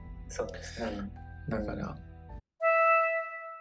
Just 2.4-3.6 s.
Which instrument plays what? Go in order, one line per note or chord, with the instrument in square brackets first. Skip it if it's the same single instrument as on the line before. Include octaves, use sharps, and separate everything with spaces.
[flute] E5